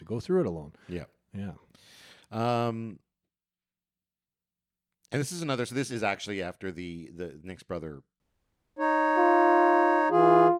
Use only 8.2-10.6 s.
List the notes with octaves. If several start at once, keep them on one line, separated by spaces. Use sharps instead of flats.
D#4 C#5
F4
E3 F4 G#4